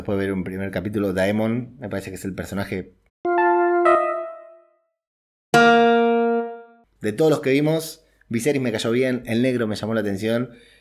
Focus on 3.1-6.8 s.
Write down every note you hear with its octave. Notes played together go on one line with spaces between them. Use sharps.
F4
A5
D#5 E5
A#3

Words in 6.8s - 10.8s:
de todos los que vimos. Viserys me cayó bien, el negro me llamó la atención,